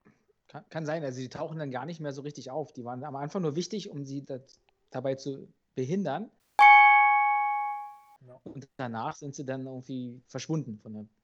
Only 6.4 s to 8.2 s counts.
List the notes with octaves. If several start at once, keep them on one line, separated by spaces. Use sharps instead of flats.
G#5 C#6 C#7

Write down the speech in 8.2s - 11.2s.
Ja. Und danach sind sie dann irgendwie verschwunden von der